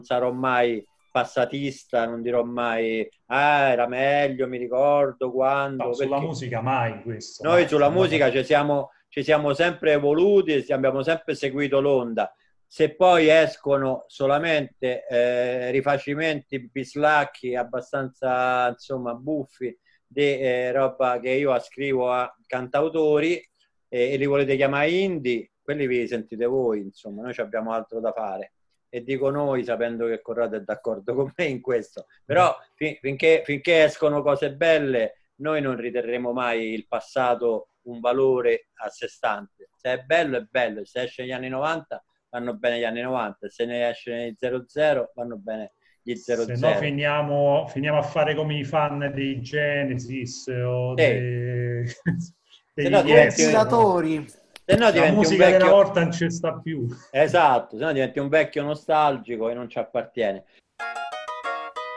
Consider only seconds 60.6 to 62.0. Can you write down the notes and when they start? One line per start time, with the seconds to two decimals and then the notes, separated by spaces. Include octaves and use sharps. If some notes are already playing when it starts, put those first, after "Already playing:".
60.79 A#3 D#4 F#4 F5 G#5
60.95 F5 G#5
61.12 D#5 F#5
61.28 B4 D#5
61.44 A#3 D#4 F#4 C#5 F5
61.76 B4 D#5